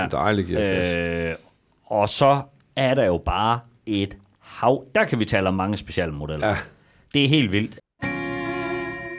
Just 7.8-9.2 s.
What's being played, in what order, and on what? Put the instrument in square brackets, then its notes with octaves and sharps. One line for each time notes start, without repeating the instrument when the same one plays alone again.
[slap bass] D#1 B1 [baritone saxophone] C#4 [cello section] F4 [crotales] A#6 D7